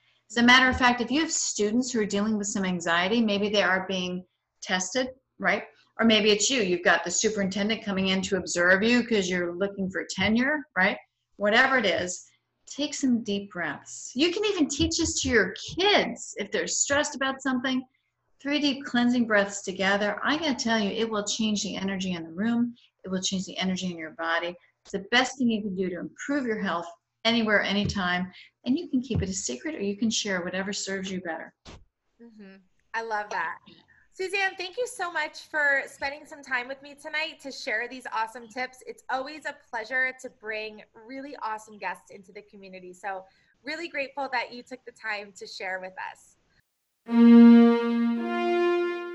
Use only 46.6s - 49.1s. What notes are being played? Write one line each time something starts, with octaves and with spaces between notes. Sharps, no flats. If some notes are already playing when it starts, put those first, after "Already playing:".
A#3
F4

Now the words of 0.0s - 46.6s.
As a matter of fact, if you have students who are dealing with some anxiety, maybe they are being tested, right? Or maybe it's you. You've got the superintendent coming in to observe you because you're looking for tenure, right? Whatever it is, take some deep breaths. You can even teach this to your kids if they're stressed about something. Three deep cleansing breaths together. I gotta tell you, it will change the energy in the room. It will change the energy in your body. It's the best thing you can do to improve your health anywhere, anytime. And you can keep it a secret or you can share whatever serves you better. Mm-hmm. I love that. Suzanne, thank you so much for spending some time with me tonight to share these awesome tips. It's always a pleasure to bring really awesome guests into the community. So, really grateful that you took the time to share with us.